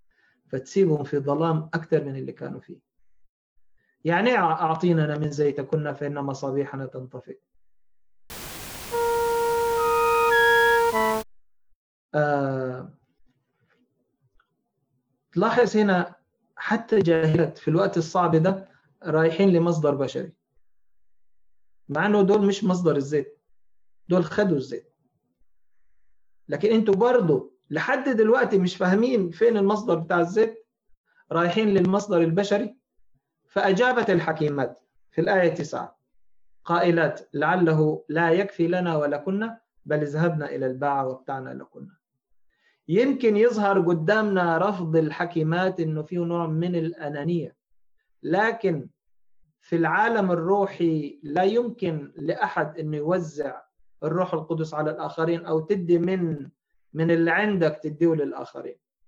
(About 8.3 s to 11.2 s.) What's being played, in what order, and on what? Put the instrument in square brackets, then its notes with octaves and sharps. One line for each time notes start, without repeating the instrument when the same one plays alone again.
[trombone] A#4
[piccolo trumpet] D#6
G#6
[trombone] A3 [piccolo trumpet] B5